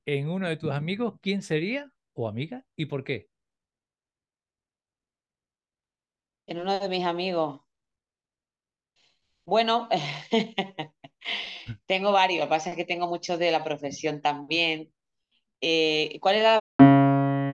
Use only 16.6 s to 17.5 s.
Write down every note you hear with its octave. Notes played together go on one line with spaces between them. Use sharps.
C#3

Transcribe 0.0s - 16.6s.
en uno de tus amigos, ¿quién sería o amiga y por qué? En uno de mis amigos, bueno, tengo varios, lo que pasa es que tengo muchos de la profesión también. Eh, ¿cuál era